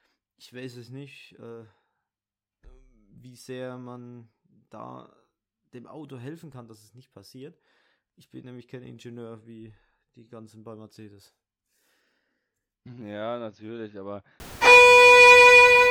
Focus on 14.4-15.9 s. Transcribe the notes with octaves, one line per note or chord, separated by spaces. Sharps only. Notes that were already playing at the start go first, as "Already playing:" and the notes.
B4